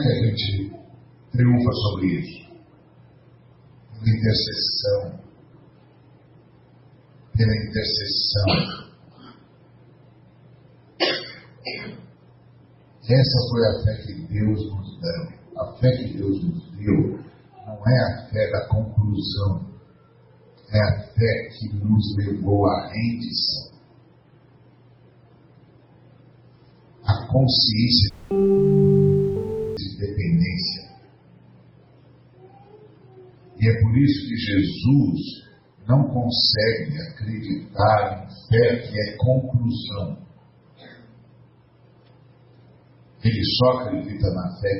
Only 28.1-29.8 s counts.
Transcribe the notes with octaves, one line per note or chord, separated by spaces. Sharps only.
G3 G4
D3
G2
G2
A3 A4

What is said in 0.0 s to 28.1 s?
que a gente triunfa sobre isso? Pela intercessão, pela intercessão. Essa foi a fé que Deus nos deu. A fé que Deus nos deu não é a fé da conclusão, é a fé que nos levou à rendição. A consciência